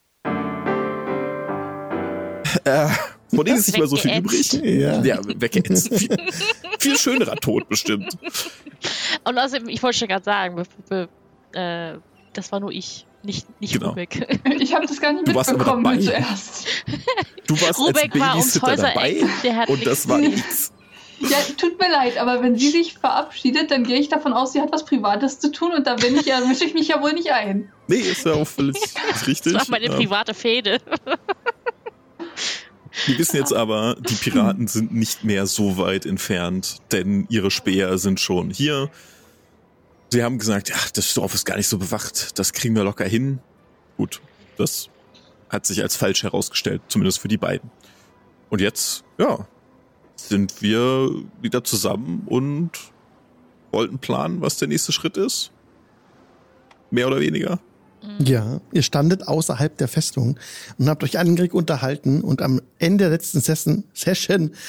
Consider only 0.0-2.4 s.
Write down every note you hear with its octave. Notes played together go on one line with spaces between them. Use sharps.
F#2 D3 A3
D3 A3 C4 G4
D3 G3 C4
G2 D3 G3
F#2 E3 G3 B3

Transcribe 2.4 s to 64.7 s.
Äh, von denen ist nicht mehr so viel übrig. Ja, ja weggeätzt. viel, viel schönerer Tod bestimmt. Und außerdem, ich wollte schon gerade sagen, äh, das war nur ich. Nicht, nicht genau. Rubek. Ich habe das gar nicht du mitbekommen warst zuerst. Du warst Rubek als Babysitter dabei der hat und das war nichts. Ja, tut mir leid, aber wenn sie sich verabschiedet, dann gehe ich davon aus, sie hat was Privates zu tun und da bin ich ja, mische ich mich ja wohl nicht ein. Nee, ist ja auch völlig richtig. Das war meine private Fehde. Wir wissen jetzt aber, die Piraten sind nicht mehr so weit entfernt, denn ihre Speer sind schon hier. Sie haben gesagt, ach, das Dorf ist gar nicht so bewacht, das kriegen wir locker hin. Gut, das hat sich als falsch herausgestellt, zumindest für die beiden. Und jetzt, ja, sind wir wieder zusammen und wollten planen, was der nächste Schritt ist. Mehr oder weniger. Ja, ihr standet außerhalb der Festung und habt euch angeregt unterhalten und am Ende der letzten Session